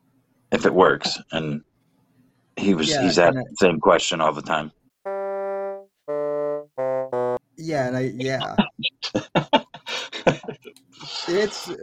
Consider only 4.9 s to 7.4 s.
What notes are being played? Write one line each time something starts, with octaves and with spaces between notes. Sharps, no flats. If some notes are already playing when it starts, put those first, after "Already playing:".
G3
D3
C3
B2